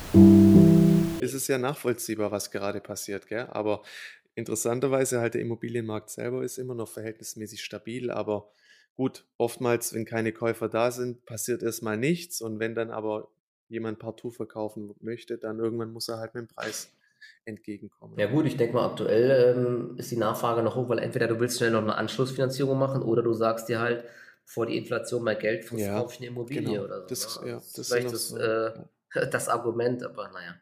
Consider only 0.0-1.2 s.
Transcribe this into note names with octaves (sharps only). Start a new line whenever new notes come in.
G2 E4
E3 G3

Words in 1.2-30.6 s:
ist es ja nachvollziehbar, was gerade passiert, gell? aber interessanterweise halt der Immobilienmarkt selber ist immer noch verhältnismäßig stabil, aber gut, oftmals, wenn keine Käufer da sind, passiert erstmal nichts und wenn dann aber jemand partout verkaufen möchte, dann irgendwann muss er halt mit dem Preis entgegenkommen. Ja gut, ich denke mal, aktuell ähm, ist die Nachfrage noch hoch, weil entweder du willst schnell noch eine Anschlussfinanzierung machen oder du sagst dir halt, bevor die Inflation mal Geld frisst, ja, kaufe ich eine Immobilie genau. oder so. Das, ne? ja, das, ist vielleicht das, so. äh, das Argument, aber naja.